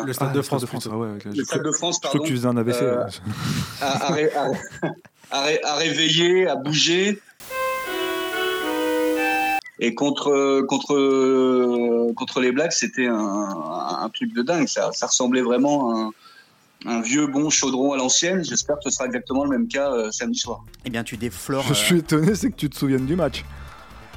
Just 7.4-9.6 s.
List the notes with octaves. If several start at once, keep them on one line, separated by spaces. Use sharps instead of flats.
C5
E4 F#4
F#4 A4
D#4 B4
G5 A5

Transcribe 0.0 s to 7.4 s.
Le stade de France, le stade de France, pardon. que tu faisais un AVC. Euh, à, réveiller, à bouger.